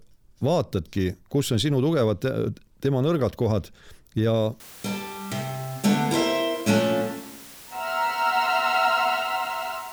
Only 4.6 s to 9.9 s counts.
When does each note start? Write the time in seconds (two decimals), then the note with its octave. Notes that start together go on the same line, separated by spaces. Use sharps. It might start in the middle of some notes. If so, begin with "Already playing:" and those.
4.84 G3 A5
5.31 C3
5.84 D3 A3 B3 D4
6.11 E4 A#4 C5 E5
6.66 A#2 F3 A3 C#4 D4
7.73 E5 F#5 A#5 C6 E6 F6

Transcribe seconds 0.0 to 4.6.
vaatadki, kus on sinu tugevad, tema nõrgad kohad ja